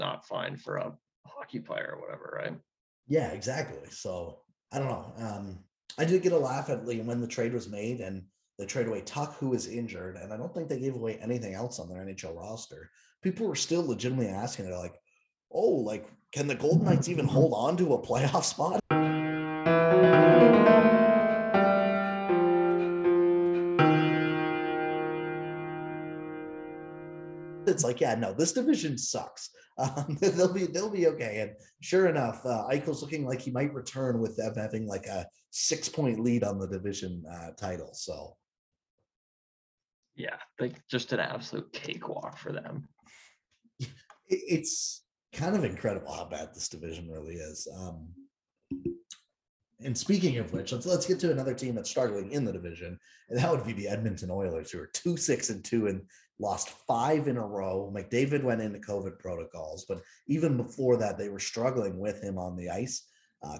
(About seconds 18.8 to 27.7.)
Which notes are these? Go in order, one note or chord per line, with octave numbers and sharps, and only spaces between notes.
D#3
E3
F#3
E3
D#3
F3
B3
A#3
G#3
A3
A3
G3
F3
F3
D#3